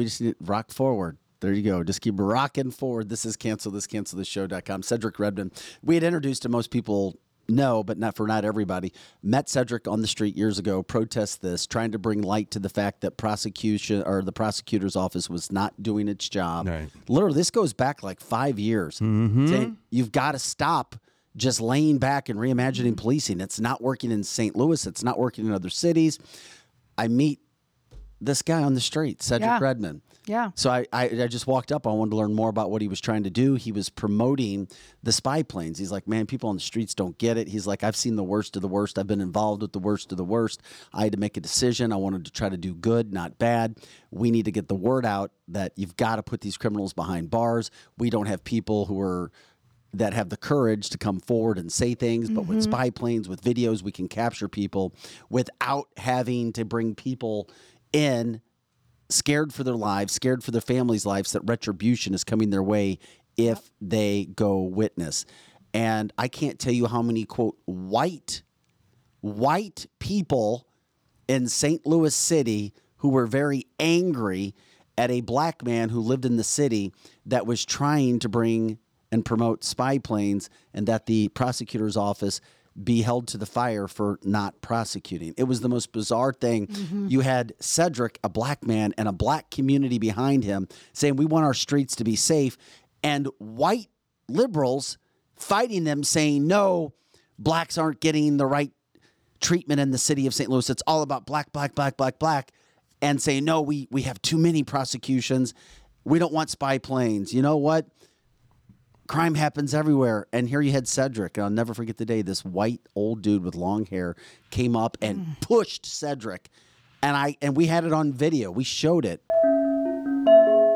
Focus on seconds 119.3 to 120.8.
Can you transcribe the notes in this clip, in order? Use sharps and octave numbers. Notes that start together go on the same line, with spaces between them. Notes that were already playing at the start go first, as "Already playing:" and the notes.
Already playing: E5
C#4
C#4
F4
C#4
A#3 E5
G#4